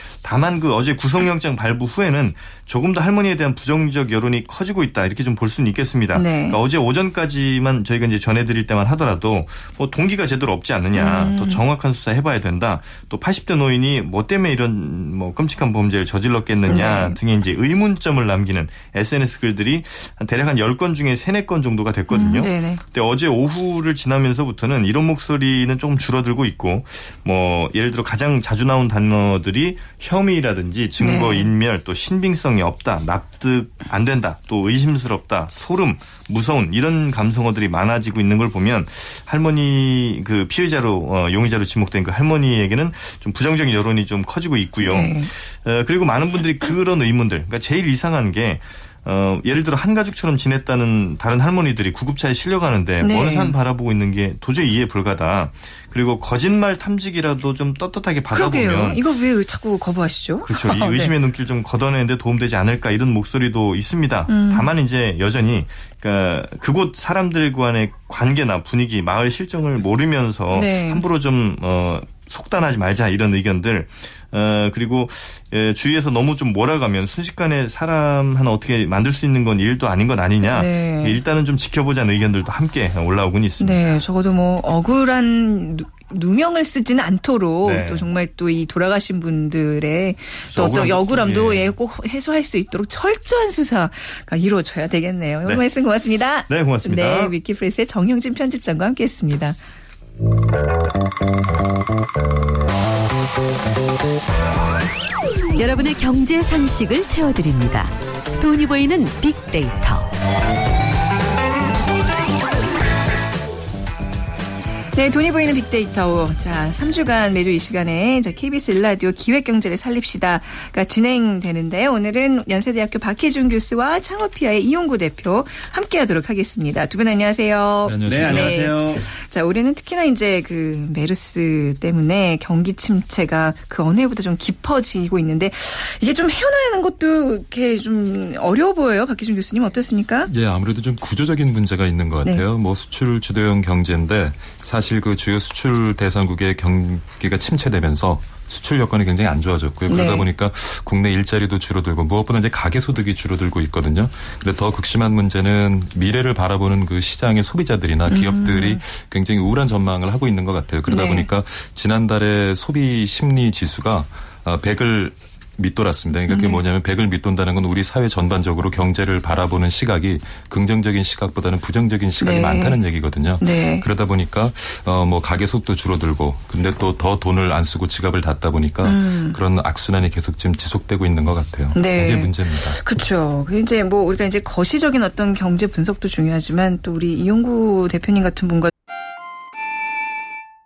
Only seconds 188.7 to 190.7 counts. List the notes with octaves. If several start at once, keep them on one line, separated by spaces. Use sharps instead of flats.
F5 G5
C6
A5 D7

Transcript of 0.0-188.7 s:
다만 그 어제 구속영장 발부 후에는 조금 더 할머니에 대한 부정적 여론이 커지고 있다 이렇게 좀 볼 수는 있겠습니다. 네. 그러니까 어제 오전까지만 저희가 이제 전해드릴 때만 하더라도 뭐 동기가 제대로 없지 않느냐, 음. 더 정확한 수사 해봐야 된다. 또 80대 노인이 뭐 때문에 이런 뭐 끔찍한 범죄를 저질렀겠느냐 네. 등의 이제 의문점을 남기는 SNS 글들이 한 대략 한 10건 중에 3, 4건 정도가 됐거든요. 음, 네네. 근데 어제 오후를 지나면서부터는 이런 목소리는 조금 줄어들고 있고 뭐 예를 들어 가장 자주 나온 단어들이 혐의라든지 증거 네. 인멸 또 신빙성이 없다 납득 안 된다 또 의심스럽다 소름 무서운 이런 감성어들이 많아지고 있는 걸 보면 할머니 그 피해자로 어, 용의자로 지목된 그 할머니에게는 좀 부정적인 여론이 좀 커지고 있고요. 네. 어, 그리고 많은 분들이 그런 의문들 그러니까 제일 이상한 게 어, 예를 들어 한 가족처럼 지냈다는 다른 할머니들이 구급차에 실려가는데 네. 먼 산 바라보고 있는 게 도저히 이해 불가다. 그리고 거짓말 탐지기라도 좀 떳떳하게 그러게요. 받아보면 이거 왜 자꾸 거부하시죠? 그렇죠. 이 네. 의심의 눈길 좀 걷어내는데 도움되지 않을까 이런 목소리도 있습니다. 음. 다만 이제 여전히 그러니까 그곳 사람들 간의 관계나 분위기, 마을 실정을 모르면서 네. 함부로 좀 어, 속단하지 말자 이런 의견들. 어, 그리고 예, 주위에서 너무 좀 몰아가면 순식간에 사람 하나 어떻게 만들 수 있는 건 일도 아닌 건 아니냐. 네. 일단은 좀 지켜보자는 의견들도 함께 올라오곤 있습니다. 네, 적어도 뭐 억울한 누, 누명을 쓰지는 않도록 네. 또 정말 또 이 돌아가신 분들의 또 어떤 억울함도, 예. 예, 꼭 해소할 수 있도록 철저한 수사가 이루어져야 되겠네요. 오늘 네. 말씀 고맙습니다. 네, 고맙습니다. 네, 위키프레스의 정형진 편집장과 함께했습니다. 여러분의 경제 상식을 채워드립니다. 돈이 보이는 빅데이터. 네, 돈이 보이는 빅데이터. 자, 3주간 매주 이 시간에 자, KBS 일라디오 기획경제를 살립시다가 진행되는데요. 오늘은 연세대학교 박혜준 교수와 창업피아의 이용구 대표 함께 하도록 하겠습니다. 두분 안녕하세요. 네, 안녕하세요. 자, 올해는 특히나 이제 그 메르스 때문에 경기 침체가 그 어느 해보다 좀 깊어지고 있는데 이게 좀 헤어나는 것도 이렇게 좀 어려워 보여요. 박희준 교수님 어떻습니까? 예, 아무래도 좀 구조적인 문제가 있는 것 같아요. 네. 뭐 수출 주도형 경제인데 사실 그 주요 수출 대상국의 경기가 침체되면서 수출 여건이 굉장히 안 좋아졌고요. 그러다 네. 보니까 국내 일자리도 줄어들고 무엇보다 이제 가계 소득이 줄어들고 있거든요. 근데 더 극심한 문제는 미래를 바라보는 그 시장의 소비자들이나 기업들이 굉장히 우울한 전망을 하고 있는 것 같아요. 그러다 네. 보니까 지난달에 소비 심리 지수가 100을 밑돌았습니다. 그러니까 네. 그게 뭐냐면 100을 밑돈다는 건 우리 사회 전반적으로 경제를 바라보는 시각이 긍정적인 시각보다는 부정적인 시각이 네. 많다는 얘기거든요. 네. 그러다 보니까 어 뭐 가계 속도 줄어들고 근데 또 더 돈을 안 쓰고 지갑을 닫다 보니까 그런 악순환이 계속 지금 지속되고 있는 것 같아요. 음. 네. 이게 문제입니다. 그렇죠. 이제 뭐 우리가 이제 거시적인 어떤 경제 분석도 중요하지만 또 우리 이용구 대표님 같은 분과